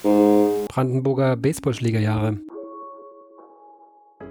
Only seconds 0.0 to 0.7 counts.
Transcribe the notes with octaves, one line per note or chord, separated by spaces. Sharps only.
G#2